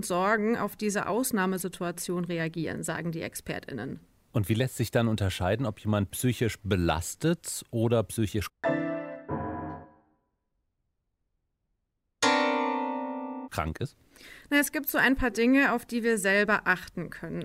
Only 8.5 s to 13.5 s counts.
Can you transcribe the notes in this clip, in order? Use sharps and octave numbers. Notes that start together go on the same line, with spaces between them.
E3 C4 D4 E5 A6
F1 D#2 A2
B3 C4 D4 A#4 C#5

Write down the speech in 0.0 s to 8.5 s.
Sorgen auf diese Ausnahmesituation reagieren, sagen die Expertinnen. Und wie lässt sich dann unterscheiden, ob jemand psychisch belastet oder psychisch